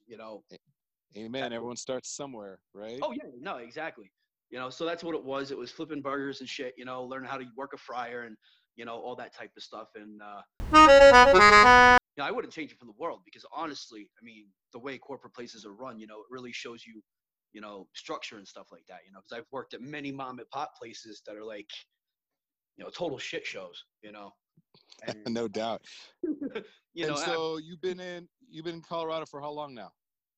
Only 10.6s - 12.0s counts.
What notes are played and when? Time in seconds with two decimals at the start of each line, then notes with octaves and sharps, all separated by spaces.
10.74 D#4
10.87 C#4
11.00 C#4
11.12 B3
11.25 C#4
11.33 F#3
11.39 G#3
11.51 G#3
11.64 B3